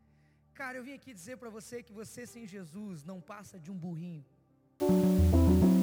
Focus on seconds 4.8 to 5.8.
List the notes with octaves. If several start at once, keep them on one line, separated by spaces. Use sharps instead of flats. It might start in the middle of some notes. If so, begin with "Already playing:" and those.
Already playing: D4 F#4
F#3
F#3
E2
E2 C4 E4
F#3 D4 F#4
F#3 C4 E4